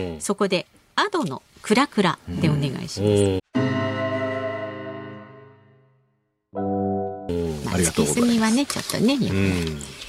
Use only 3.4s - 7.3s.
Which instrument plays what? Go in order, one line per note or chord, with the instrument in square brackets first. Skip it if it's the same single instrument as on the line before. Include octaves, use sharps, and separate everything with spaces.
[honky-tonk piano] G#2 C3 [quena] E5
[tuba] G2 [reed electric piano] B4 E5 F#5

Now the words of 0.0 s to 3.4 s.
そこでアドのクラクラでお願いしま